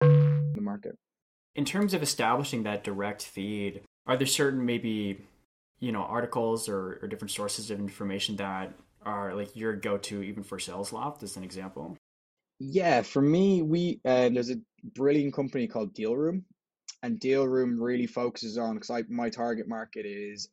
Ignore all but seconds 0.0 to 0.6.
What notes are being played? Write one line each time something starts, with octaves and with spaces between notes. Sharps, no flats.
D3